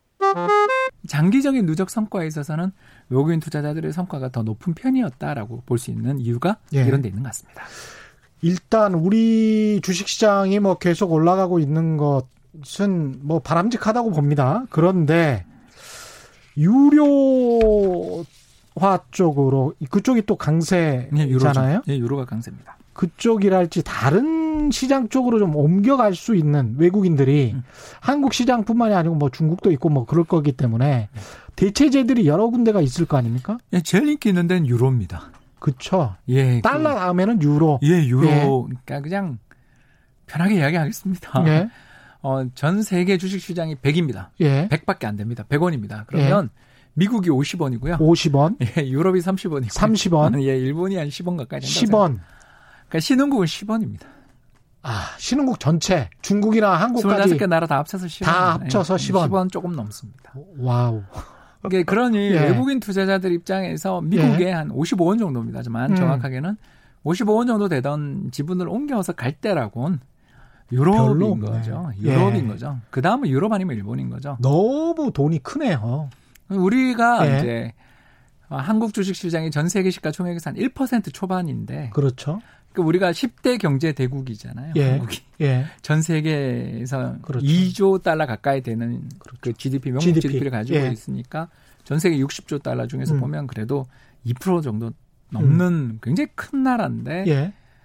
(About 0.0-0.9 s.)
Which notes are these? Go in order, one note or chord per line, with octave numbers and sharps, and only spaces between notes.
G4
F3
G#4
C5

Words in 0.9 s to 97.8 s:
장기적인 누적 성과에 있어서는 외국인 투자자들의 성과가 더 높은 편이었다라고 볼 수 있는 이유가 예. 이런 데 있는 것 같습니다. 일단 우리 주식시장이 뭐 계속 올라가고 있는 것은 뭐 바람직하다고 봅니다. 그런데 유료화 쪽으로 그쪽이 또 강세잖아요. 네, 유로 가 강세입니다. 그쪽이랄지 다른 시장 쪽으로 좀 옮겨갈 수 있는 외국인들이 음. 한국 시장뿐만이 아니고 뭐 중국도 있고 뭐 그럴 거기 때문에 대체제들이 여러 군데가 있을 거 아닙니까? 예, 제일 인기 있는 데는 유로입니다. 그쵸. 예. 달러 그, 다음에는 유로. 예, 유로. 예. 그러니까 그냥 편하게 이야기하겠습니다. 예. 어, 전 세계 주식 시장이 100입니다. 예. 100밖에 안 됩니다. 100원입니다. 그러면 예. 미국이 50원이고요. 50원. 예, 유럽이 30원이고. 30원. 예, 일본이 한 10원 가까이 된다. 10원. 그러니까 신흥국은 10원입니다. 아, 신흥국 전체 중국이나 한국까지 25개 나라 다 합쳐서 10원. 다 합쳐서 10원. 10원 조금 넘습니다. Wow. 이게 그러니 예. 외국인 투자자들 입장에서 미국에 예. 한 55원 정도입니다만 음. 정확하게는 55원 정도 되던 지분을 옮겨서 갈 때라곤 유럽인 거죠. 유럽인 예. 거죠. 그 다음은 유럽 아니면 일본인 거죠. 너무 돈이 크네요. 우리가 예. 이제 한국 주식 시장이 전 세계 시가 총액에서 한 1% 초반인데. 그렇죠. 그 우리가 10대 경제 대국이잖아요. 예. 한국이. 예. 전 세계에서 그렇죠. 2조 달러 가까이 되는 그렇죠. 그 GDP 명목 GDP. GDP를 가지고 예. 있으니까 전 세계 60조 달러 중에서 음. 보면 그래도 2% 정도 넘는 음. 굉장히 큰 나라인데 예.